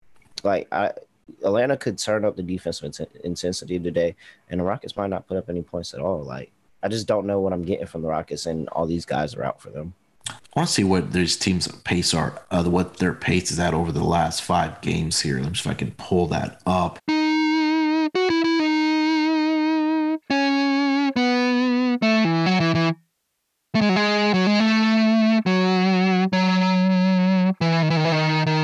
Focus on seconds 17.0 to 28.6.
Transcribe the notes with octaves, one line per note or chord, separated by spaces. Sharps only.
D#4
F#4
E4
E4
D#4
C#4
B3
A3
E3
F#3
E3
E3
A3
G#3
F#3
G#3
F#3
G#3
A3
F#3
F#3
E3
D#3
E3
D#3
E3
D#3
D#3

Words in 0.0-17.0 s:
like I Atlanta could turn up the defensive inten- intensity today, and the Rockets might not put up any points at all. Like I just don't know what I'm getting from the Rockets, and all these guys are out for them. I want to see what these teams' pace are, uh, what their pace is at over the last five games here. Let me see if I can pull that up.